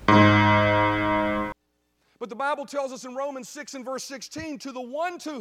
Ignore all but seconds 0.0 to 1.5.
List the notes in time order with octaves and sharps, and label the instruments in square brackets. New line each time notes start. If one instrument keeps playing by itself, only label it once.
[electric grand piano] G#2